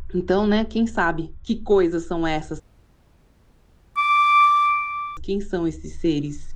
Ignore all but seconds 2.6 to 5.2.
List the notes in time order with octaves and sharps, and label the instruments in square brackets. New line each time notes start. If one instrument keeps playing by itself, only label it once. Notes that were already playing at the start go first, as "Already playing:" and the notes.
[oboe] D6